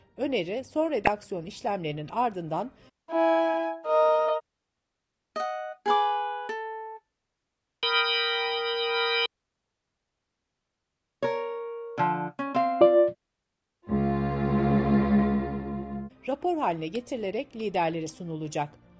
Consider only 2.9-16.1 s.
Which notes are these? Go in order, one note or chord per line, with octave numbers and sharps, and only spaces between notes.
E4 G#5
A#4 D#5
D#5 F#5
G#4 B4 D6
A4
A#4 G5 B5 D#6
A#4 C#5
D3 F3
C#4
C4 F5
F4 D5
C#2 F4